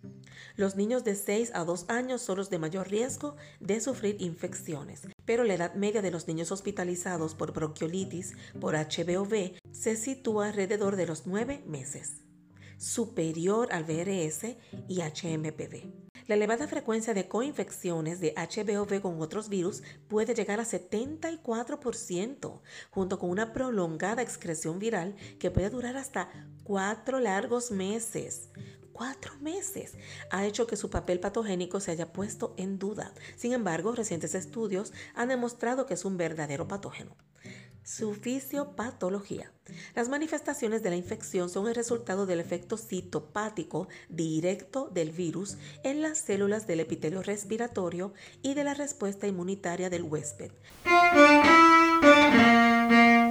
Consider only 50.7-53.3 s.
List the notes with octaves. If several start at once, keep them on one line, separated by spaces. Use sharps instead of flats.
F4
D4
E4
D4
A#3
A#3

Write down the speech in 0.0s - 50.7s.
Los niños de 6 a 2 años son los de mayor riesgo de sufrir infecciones, pero la edad media de los niños hospitalizados por bronquiolitis por HBOV se sitúa alrededor de los 9 meses, superior al VRS y HMPV. La elevada frecuencia de coinfecciones de HBOV con otros virus puede llegar a 74%, junto con una prolongada excreción viral que puede durar hasta cuatro largos meses. Cuatro meses ha hecho que su papel patogénico se haya puesto en duda. Sin embargo, recientes estudios han demostrado que es un verdadero patógeno. Su fisiopatología. Las manifestaciones de la infección son el resultado del efecto citopático directo del virus en las células del epitelio respiratorio y de la respuesta inmunitaria del huésped.